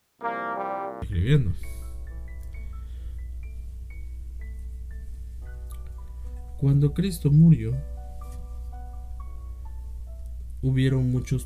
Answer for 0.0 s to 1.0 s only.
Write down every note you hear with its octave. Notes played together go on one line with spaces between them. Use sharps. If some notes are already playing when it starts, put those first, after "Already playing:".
C2 A#2 F3 A#3
G3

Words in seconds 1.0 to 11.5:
escribiendo. Cuando Cristo murió, hubieron muchos